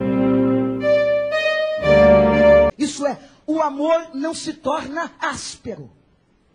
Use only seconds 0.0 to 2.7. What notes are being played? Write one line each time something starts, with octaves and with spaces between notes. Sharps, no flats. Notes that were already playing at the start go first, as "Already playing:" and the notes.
Already playing: C2 A#2 G3 C4
D5
D#5
D2 D3 G3 A#3 D5
D5